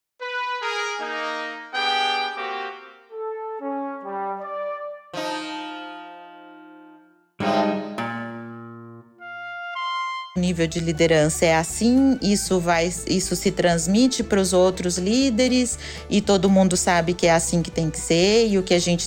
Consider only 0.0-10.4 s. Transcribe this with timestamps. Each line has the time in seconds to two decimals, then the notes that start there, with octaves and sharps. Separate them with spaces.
0.21 B4
0.62 G#4 A#4
1.00 A#3 D#4
1.74 B3 D4 G4 G#4 G5
2.37 A#3 C4 F#4 G4
3.12 A4
3.62 C#4
4.04 G3
4.41 D5
5.13 F3 D#4
7.40 A2 D3 F3 G3 G#3 D#4
7.98 A#2
9.21 F5
9.75 C6